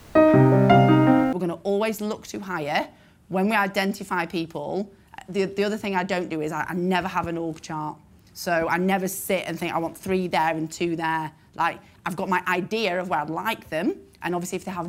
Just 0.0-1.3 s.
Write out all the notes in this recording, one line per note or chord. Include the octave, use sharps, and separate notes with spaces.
D#4 D#5
C3
G3
C3 F5
D#4
C4